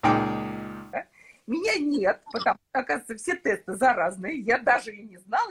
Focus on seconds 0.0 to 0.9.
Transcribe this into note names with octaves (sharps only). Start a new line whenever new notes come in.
C#2 A#2 G#3 D#4 G5 D6